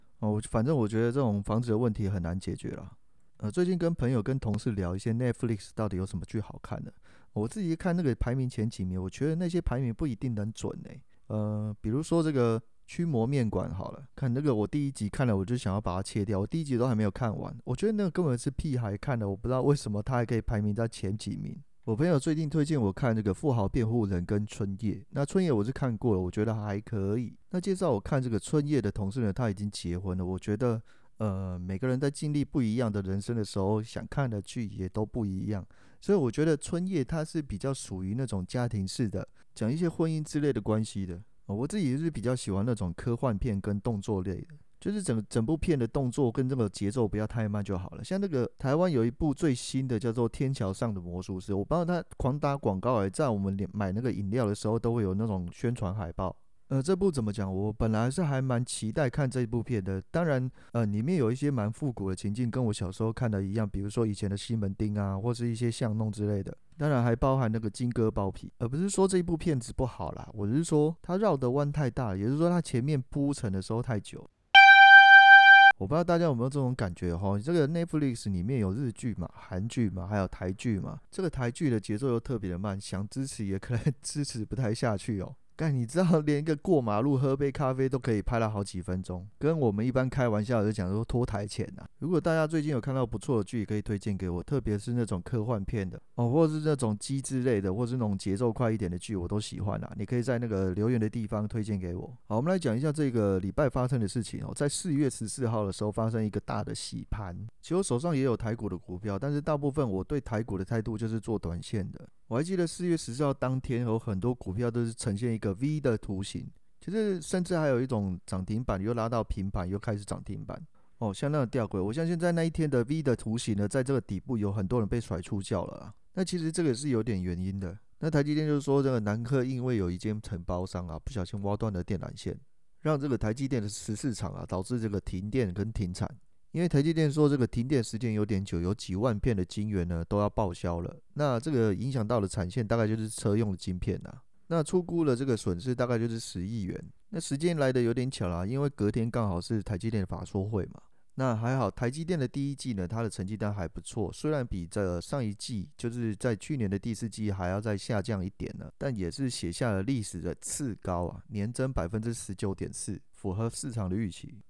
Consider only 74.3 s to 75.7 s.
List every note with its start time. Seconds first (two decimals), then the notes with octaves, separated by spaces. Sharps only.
74.55 G5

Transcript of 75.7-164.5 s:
我不知道大家有没有这种感觉哈？这个 Netflix 里面有日剧嘛、韩剧嘛，还有台剧嘛。这个台剧的节奏又特别的慢，想支持也可能 支持不太下去哦。但你知道，连一个过马路喝杯咖啡都可以拍了好几分钟，跟我们一般开玩笑就讲说拖台钱呐。如果大家最近有看到不错的剧，可以推荐给我，特别是那种科幻片的哦，或者是那种机智类的，或是那种节奏快一点的剧，我都喜欢啊。你可以在那个留言的地方推荐给我。好，我们来讲一下这个礼拜发生的事情哦。在四月十四号的时候，发生一个大的洗盘。其实我手上也有台股的股票，但是大部分我对台股的态度就是做短线的。我还记得四月十四号当天，有很多股票都是呈现一个 V 的图形，其实甚至还有一种涨停板又拉到平盘，又开始涨停板哦，相当的吊诡。我相信在那一天的 V 的图形呢，在这个底部有很多人被甩出轿了啊。那其实这个是有点原因的。那台积电就是说，这个南科因为有一间承包商啊，不小心挖断了电缆线，让这个台积电的十四厂啊，导致这个停电跟停产。因为台积电说这个停电时间有点久，有几万片的晶圆呢都要报销了。那这个影响到的产线大概就是车用的晶片呐。那出估了这个损失大概就是十亿元。那时间来得有点巧啦，因为隔天刚好是台积电的法说会嘛。那还好，台积电的第一季呢，它的成绩单还不错，虽然比这上一季就是在去年的第四季还要再下降一点呢，但也是写下了历史的次高啊，年增百分之十九点四，符合市场的预期。